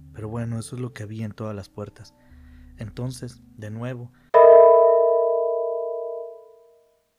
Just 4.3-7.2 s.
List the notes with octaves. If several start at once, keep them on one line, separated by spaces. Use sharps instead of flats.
A4 A#4 D#5 E5 B5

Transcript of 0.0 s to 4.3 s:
Pero bueno, eso es lo que había en todas las puertas. Entonces, de nuevo,